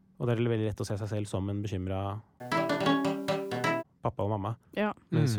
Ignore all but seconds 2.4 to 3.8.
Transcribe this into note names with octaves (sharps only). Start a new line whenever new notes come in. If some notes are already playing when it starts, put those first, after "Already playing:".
Already playing: B2
E4
G3
D4
G3
C#4
G3
G3
B2
E4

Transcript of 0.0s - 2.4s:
Og det er veldig lett å se seg selv som en bekymra